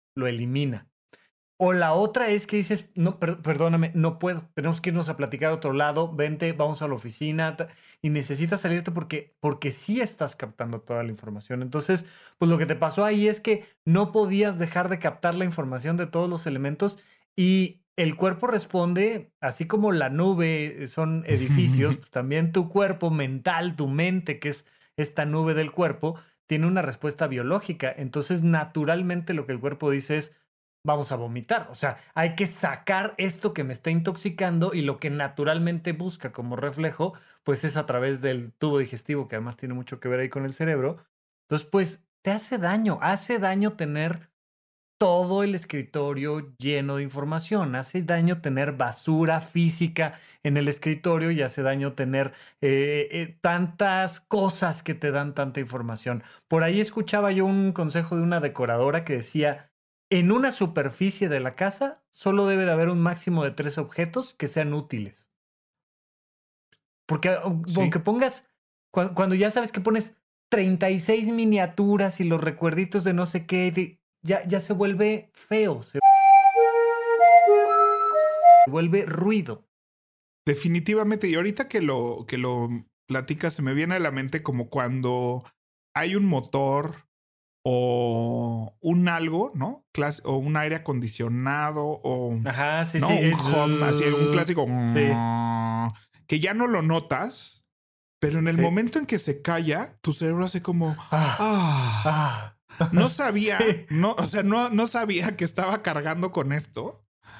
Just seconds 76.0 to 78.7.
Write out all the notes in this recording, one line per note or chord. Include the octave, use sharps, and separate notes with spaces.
G5
A#4
F5
G#4
E6
D#5
F5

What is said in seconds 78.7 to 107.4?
vuelve ruido. Definitivamente, y ahorita que lo, que lo platicas, se me viene a la mente como cuando hay un motor o un algo, ¿no? o un aire acondicionado o Ajá, sí, sí, un home, así un clásico que ya no lo notas, pero en el momento en que se calla, tu cerebro hace como ah, ah". ah. no sabía, no, o sea, no, no sabía que estaba cargando con esto